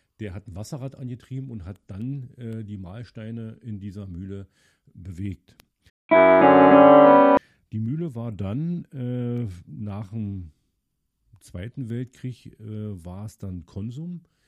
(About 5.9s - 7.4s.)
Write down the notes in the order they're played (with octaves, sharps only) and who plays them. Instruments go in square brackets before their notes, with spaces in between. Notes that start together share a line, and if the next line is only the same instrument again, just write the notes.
[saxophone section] F#2 [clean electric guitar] E4
[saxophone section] D3 [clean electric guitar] C#4
[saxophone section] G3 [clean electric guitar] C#4
[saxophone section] B3